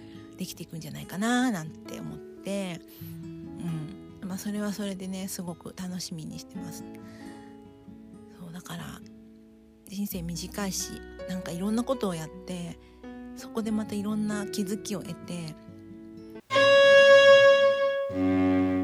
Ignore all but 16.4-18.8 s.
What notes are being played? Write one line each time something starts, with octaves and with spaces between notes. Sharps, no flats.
C#5
F#2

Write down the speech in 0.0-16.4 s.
できていくんじゃないかななんて思って、うんまあ、それはそれでねすごく楽しみにしてます。そうだから人生短いしなんかいろんなことをやってそこでまたいろんな気づきを得て